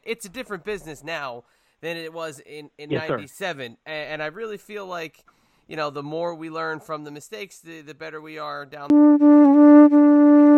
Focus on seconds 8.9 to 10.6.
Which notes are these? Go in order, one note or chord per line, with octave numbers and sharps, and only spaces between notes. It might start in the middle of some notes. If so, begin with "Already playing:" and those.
Already playing: D4
D4
C#4
D4
D4